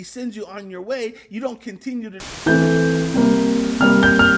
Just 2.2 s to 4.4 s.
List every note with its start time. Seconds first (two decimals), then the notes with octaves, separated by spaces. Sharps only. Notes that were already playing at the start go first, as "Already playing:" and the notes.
2.46 E3 A3 C4 G6
3.14 C3 G3 A#3
3.80 C3 G3 A#3 F6
4.03 G6
4.19 F6